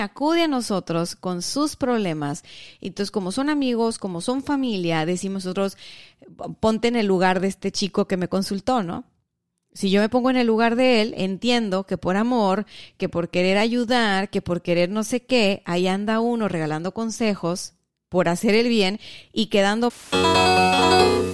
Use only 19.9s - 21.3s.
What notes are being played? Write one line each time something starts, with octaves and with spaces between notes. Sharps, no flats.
F#2 C#4
E4
F#3 E4
F#4
F#3
C#4
F#2 E4
F#4
B1 G#4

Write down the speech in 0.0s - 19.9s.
acude a nosotros con sus problemas. Entonces, como son amigos, como son familia, decimos nosotros, ponte en el lugar de este chico que me consultó, ¿no? Si yo me pongo en el lugar de él, entiendo que por amor, que por querer ayudar, que por querer no sé qué, ahí anda uno regalando consejos por hacer el bien y quedando